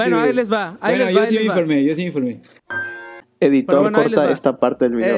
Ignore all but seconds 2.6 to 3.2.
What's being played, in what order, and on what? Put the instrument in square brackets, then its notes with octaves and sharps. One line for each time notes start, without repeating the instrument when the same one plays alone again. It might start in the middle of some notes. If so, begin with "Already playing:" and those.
[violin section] F4 A#4 C#5 F5 G#5 [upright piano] G6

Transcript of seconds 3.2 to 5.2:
Editor, bueno, corta esta parte del video.